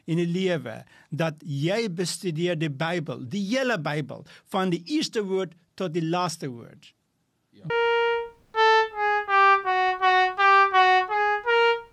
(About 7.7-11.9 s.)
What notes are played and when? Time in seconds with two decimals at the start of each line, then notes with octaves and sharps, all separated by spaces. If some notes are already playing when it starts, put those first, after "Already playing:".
Already playing: A#4
8.56 A4
8.93 G#4
9.28 G4
9.66 F#4
10.02 F#4
10.38 G4
10.73 F#4
11.10 G#4
11.46 A#4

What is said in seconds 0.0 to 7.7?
in die lewe dat jy bestudeer die Bybel, die hele Bybel van die eerste woord tot die laaste woord. Ja.